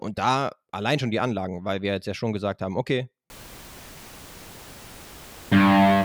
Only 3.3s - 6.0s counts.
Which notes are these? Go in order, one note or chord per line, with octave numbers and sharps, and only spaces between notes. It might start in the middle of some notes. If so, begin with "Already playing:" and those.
G2